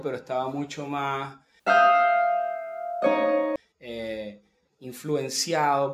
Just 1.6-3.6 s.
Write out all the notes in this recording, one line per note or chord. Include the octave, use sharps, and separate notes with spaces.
E5 F5 D#6 G6
D#4 C#5 D#5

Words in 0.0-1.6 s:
pero estaba mucho más